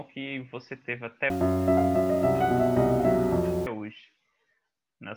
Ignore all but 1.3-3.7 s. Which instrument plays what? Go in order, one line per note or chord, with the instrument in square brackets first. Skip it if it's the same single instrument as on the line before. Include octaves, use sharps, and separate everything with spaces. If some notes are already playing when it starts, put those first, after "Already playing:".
Already playing: [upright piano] F#2 F5
F#2 E5
F#2 E5
F5
E5
F#2 E5
D#5
C2 E5
F#5
B2
E5
C2 D#5
F5
F#3 E5
F2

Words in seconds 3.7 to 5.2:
hoje? na